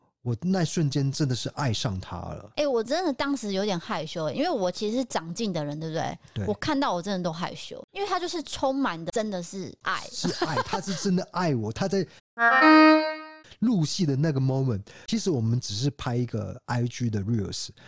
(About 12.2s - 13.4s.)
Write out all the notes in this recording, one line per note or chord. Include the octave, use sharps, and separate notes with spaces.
A#3
C4
D#4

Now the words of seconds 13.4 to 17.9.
入戏的那个 moment，其实我们只是拍一个 IG 的 reels，